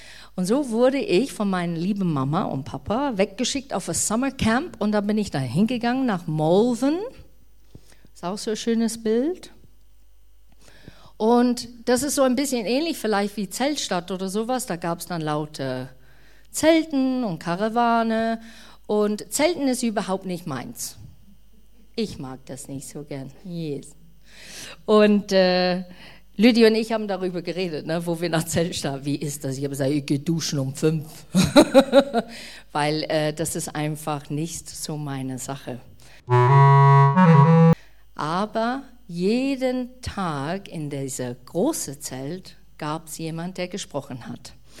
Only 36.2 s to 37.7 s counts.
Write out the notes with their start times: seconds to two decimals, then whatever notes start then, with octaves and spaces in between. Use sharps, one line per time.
36.30 B2
36.48 C#3
37.16 F#3
37.25 E3
37.34 C#3
37.44 E3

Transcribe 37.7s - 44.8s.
Aber jeden Tag in dieser großen Zelt gab es jemand, der gesprochen hat.